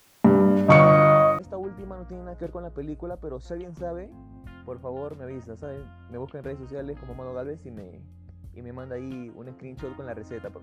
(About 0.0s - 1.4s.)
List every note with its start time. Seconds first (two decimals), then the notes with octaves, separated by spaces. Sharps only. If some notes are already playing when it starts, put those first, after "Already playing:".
0.24 G2
0.69 G1 D#5 C#6 C#7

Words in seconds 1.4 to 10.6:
esta última no tiene nada que ver con la película, pero si alguien sabe, por favor me avisa, ¿saben? Me busca en redes sociales como Mano Galvez y me, y me manda ahí un screenshot con la receta, por